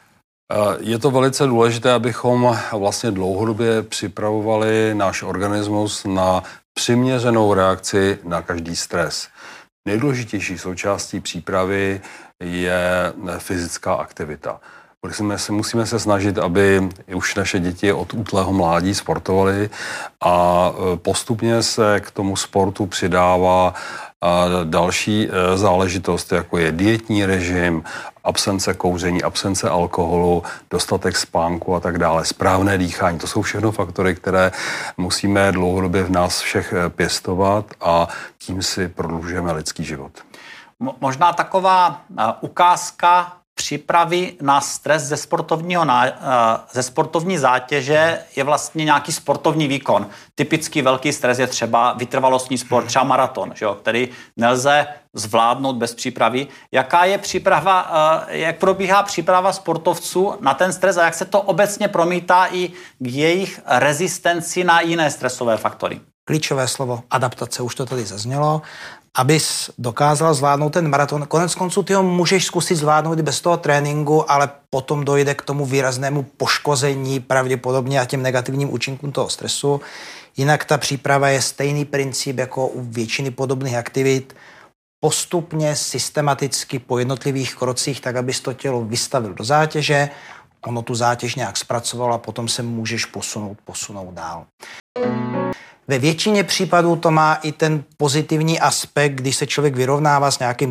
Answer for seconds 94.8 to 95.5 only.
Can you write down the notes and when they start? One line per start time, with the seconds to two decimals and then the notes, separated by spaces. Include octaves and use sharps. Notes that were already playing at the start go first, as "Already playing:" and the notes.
94.96 B3
95.03 B2 A3
95.33 F#3 C#4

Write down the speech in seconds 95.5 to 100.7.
Ve většině případů to má i ten pozitivní aspekt, když se člověk vyrovnává s nějakým